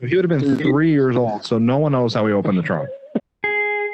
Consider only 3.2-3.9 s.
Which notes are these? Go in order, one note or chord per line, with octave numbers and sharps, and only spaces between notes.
G#4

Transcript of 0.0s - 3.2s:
so he would have been three years old. So no one knows how he opened the trunk.